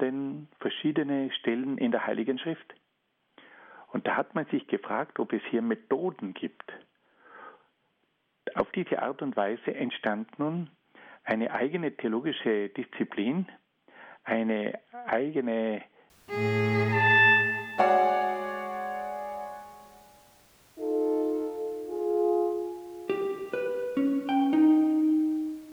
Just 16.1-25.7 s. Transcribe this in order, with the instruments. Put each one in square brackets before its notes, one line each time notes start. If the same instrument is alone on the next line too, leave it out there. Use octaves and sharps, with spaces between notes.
[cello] A2 G#4
[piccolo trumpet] A5
[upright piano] G#3 F#4 G#4 C#5 D5 F#5
[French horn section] D#4 F4 A4
F4 G#4
[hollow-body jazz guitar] G4
B4
C#4
G5
D#4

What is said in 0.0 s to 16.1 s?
denn verschiedene Stellen in der Heiligen Schrift? Und da hat man sich gefragt, ob es hier Methoden gibt. Auf diese Art und Weise entstand nun eine eigene theologische Disziplin, eine eigene